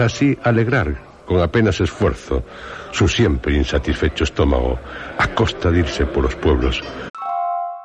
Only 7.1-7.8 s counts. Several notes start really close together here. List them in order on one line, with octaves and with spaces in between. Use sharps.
E6 C#6 G5 F5 C6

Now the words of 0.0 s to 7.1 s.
así alegrar con apenas esfuerzo su siempre insatisfecho estómago a costa de irse por los pueblos,